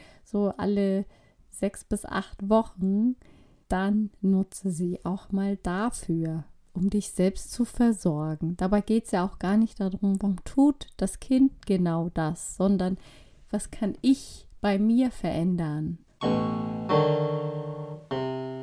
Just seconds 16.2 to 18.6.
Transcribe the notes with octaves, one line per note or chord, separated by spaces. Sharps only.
A1 B2 C#6
D3 D#3 F#3
C3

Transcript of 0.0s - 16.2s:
so alle sechs bis acht Wochen, dann nutze sie auch mal dafür, um dich selbst zu versorgen. Dabei geht es ja auch gar nicht darum, warum tut das Kind genau das, sondern was kann ich bei mir verändern,